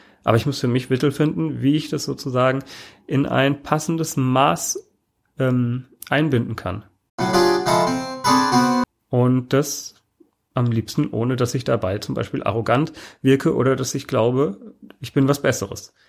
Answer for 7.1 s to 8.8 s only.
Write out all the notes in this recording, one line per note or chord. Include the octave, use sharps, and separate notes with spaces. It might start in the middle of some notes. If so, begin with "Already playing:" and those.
A2 F#3
F#3 D4 F4 G4 G#4
F3 G#3 E4 A4 A#5
C4
C4 D4 G#4 A4 B4
B3 C4 F#4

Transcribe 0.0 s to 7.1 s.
Aber ich muss für mich Mittel finden, wie ich das sozusagen in ein passendes Maß ähm, einbinden kann.